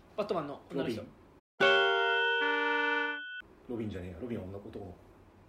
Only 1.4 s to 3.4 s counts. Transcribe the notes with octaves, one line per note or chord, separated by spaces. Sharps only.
G4 A#4 C#5 F5 F#6 E7 G7
D4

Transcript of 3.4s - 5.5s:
ロビンじゃねえや。ロビンは女男の